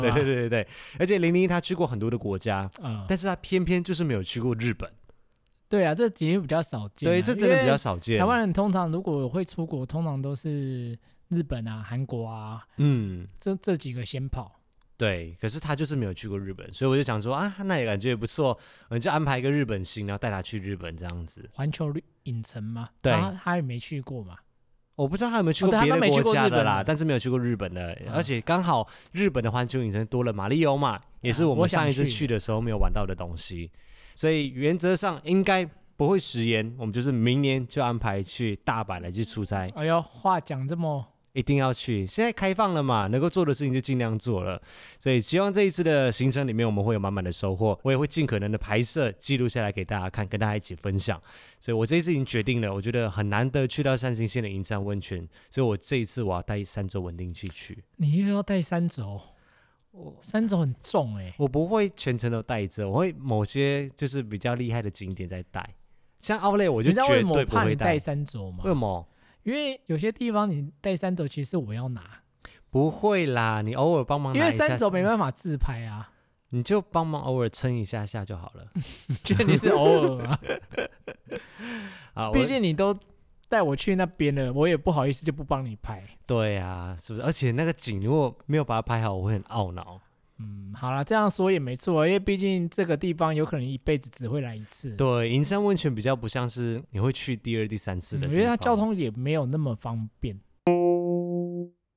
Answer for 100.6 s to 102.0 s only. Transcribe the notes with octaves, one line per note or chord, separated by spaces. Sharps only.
F3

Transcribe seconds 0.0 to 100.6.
对对对对对。而且零零一他去过很多的国家，嗯，但是他偏偏就是没有去过日本。对啊，这几年比较少见。对，这真的比较少见。台湾人通常如果会出国，通常都是日本啊、韩国啊，嗯，这这几个先跑。对，可是他就是没有去过日本，所以我就想说啊，那也感觉也不错，我们就安排一个日本行，然后带他去日本这样子。环球影城吗？对，他也没去过嘛。我不知道他有没有去过别的国家的啦，但是没有去过日本的，而且刚好日本的环球影城多了马里欧嘛，也是我们上一次去的时候没有玩到的东西。所以原则上应该不会食言，我们就是明年就安排去大阪来去出差。哎呦，话讲这么，一定要去！现在开放了嘛，能够做的事情就尽量做了。所以希望这一次的行程里面，我们会有满满的收获。我也会尽可能的拍摄记录下来给大家看，跟大家一起分享。所以我这一次已经决定了，我觉得很难得去到三星线的银山温泉，所以我这一次我要带三轴稳定器去。你又要带三轴？我三轴很重哎、欸，我不会全程都带着，我会某些就是比较厉害的景点在带。像奥莱我就绝对不会带三轴嘛。为什么？因为有些地方你带三轴，其实我要拿。不会啦，你偶尔帮忙拿。因为三轴没办法自拍啊，你就帮忙偶尔撑一下下就好了。觉得你是偶尔吗？啊，毕竟你都。带我去那边了，我也不好意思就不帮你拍。对啊，是不是？而且那个景如果没有把它拍好，我会很懊恼。嗯，好了，这样说也没错，因为毕竟这个地方有可能一辈子只会来一次。对，银山温泉比较不像是你会去第二、第三次的、嗯，因为它交通也没有那么方便，